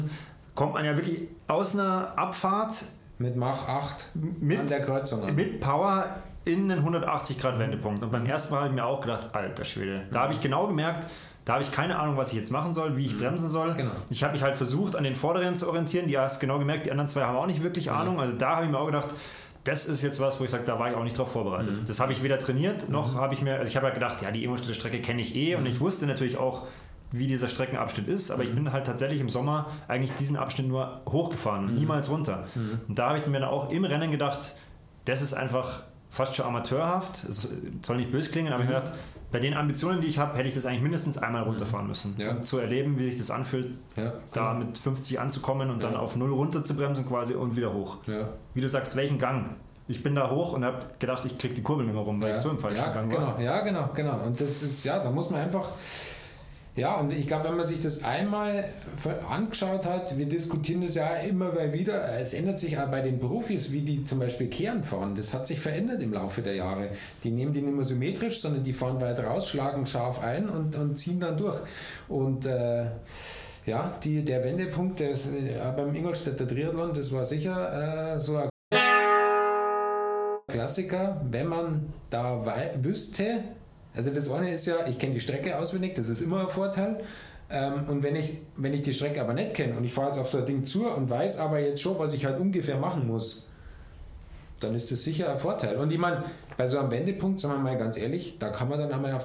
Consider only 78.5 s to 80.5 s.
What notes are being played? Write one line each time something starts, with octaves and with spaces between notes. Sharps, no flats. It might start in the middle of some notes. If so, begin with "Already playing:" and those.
G#3 B3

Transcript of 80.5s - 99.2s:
Klassiker, wenn man da wüsste, also das eine ist ja, ich kenne die Strecke auswendig, das ist immer ein Vorteil. Ähm, und wenn ich, wenn ich die Strecke aber nicht kenne und ich fahre jetzt auf so ein Ding zu und weiß aber jetzt schon, was ich halt ungefähr machen muss, dann ist das sicher ein Vorteil. Und ich meine, bei so einem Wendepunkt, sagen wir mal ganz ehrlich, da kann man dann einmal auf